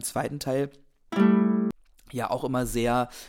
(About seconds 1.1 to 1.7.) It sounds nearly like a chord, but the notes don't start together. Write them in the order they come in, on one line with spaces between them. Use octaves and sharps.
E4 G3 A3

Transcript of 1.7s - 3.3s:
ja auch immer sehr,